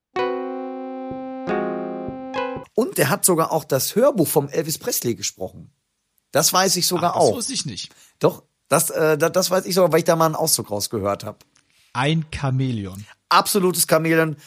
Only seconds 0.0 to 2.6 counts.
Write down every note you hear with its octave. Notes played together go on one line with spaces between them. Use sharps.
C4 F#4 B4
F3 G#3 F#4
B4 C5 G#5